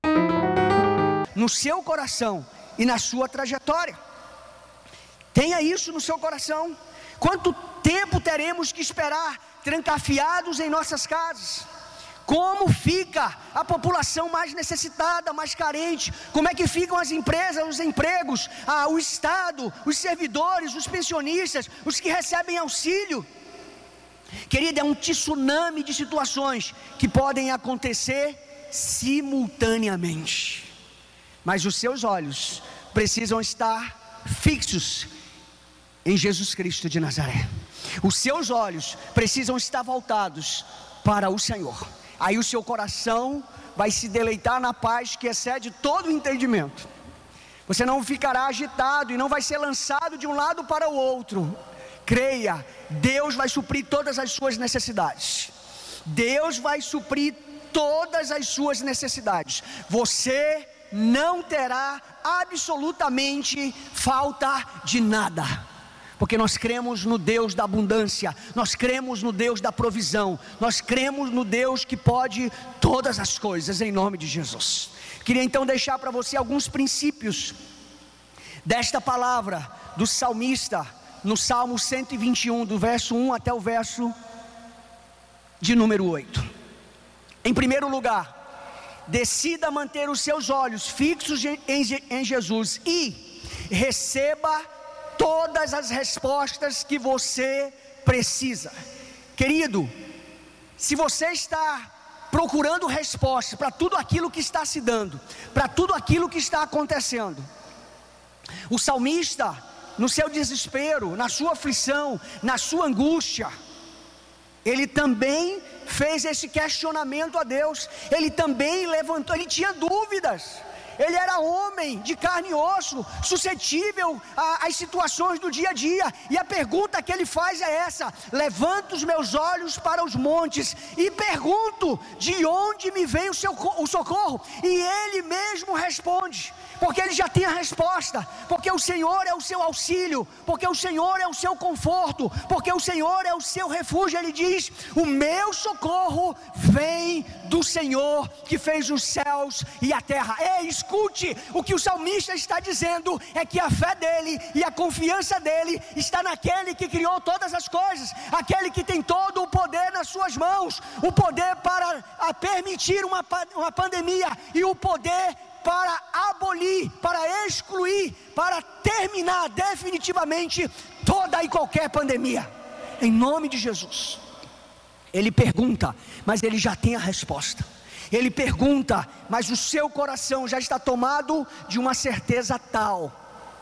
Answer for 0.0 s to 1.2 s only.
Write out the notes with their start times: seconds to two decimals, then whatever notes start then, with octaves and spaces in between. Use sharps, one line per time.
0.04 D#4
0.15 F3 E4
0.29 E4
0.36 G#2
0.43 F#4
0.56 G#2 F#4
0.70 G4
0.77 G#3
0.84 G4
0.98 D#3 G4